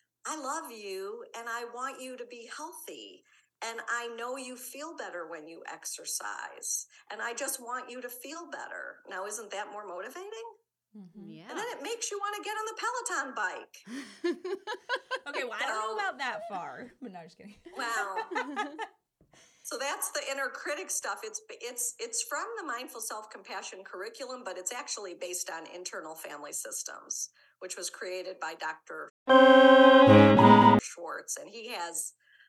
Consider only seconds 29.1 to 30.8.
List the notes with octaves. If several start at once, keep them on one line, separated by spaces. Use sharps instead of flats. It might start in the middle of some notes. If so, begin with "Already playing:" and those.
C4 C#4 C6 G6
G#2
A2 G#3 B3 A#5 B5